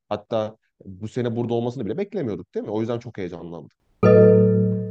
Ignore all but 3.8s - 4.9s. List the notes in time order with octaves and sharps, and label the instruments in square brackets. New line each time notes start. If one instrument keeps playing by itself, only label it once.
[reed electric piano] A2 F#3 [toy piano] A4 B4 D#5